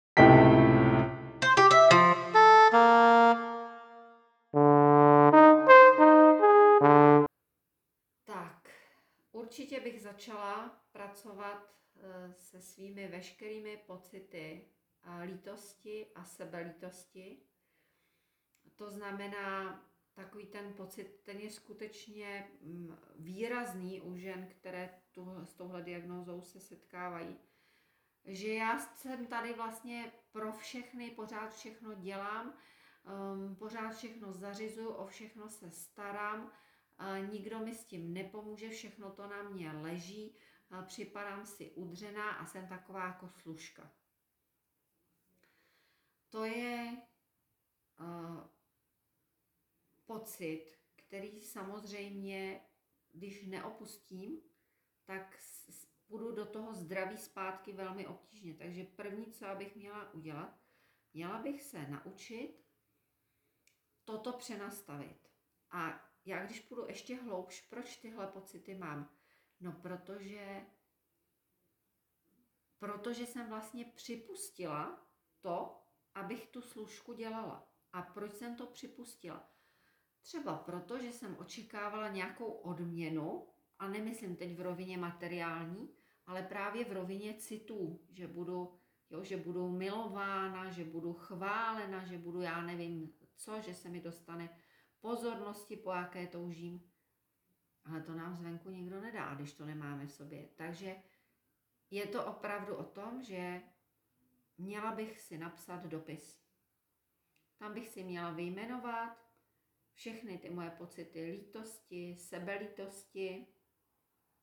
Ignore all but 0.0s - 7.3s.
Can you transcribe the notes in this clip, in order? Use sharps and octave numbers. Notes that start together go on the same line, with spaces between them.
C#2 A2 C3 A3 G5 B6
C5
G4
E5
F3
A4
A#3
D3
D#4
C5
D#4
G#4
D3